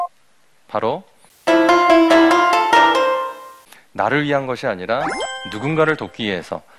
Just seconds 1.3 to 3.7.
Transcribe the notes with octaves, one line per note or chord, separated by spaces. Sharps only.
F3 A3 D4 E4
F4
E4
D3 G3 A#3 E4
F4
A4
E3 A3 D4 A#4
C5